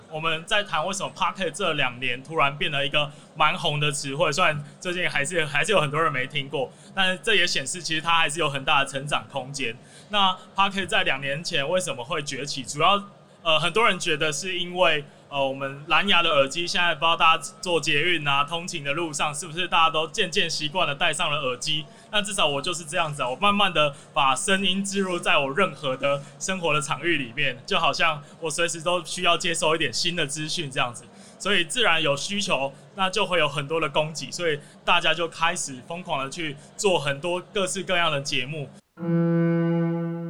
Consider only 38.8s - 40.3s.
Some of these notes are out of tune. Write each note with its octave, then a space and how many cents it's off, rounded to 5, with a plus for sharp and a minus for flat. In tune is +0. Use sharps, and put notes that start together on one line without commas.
E3 +30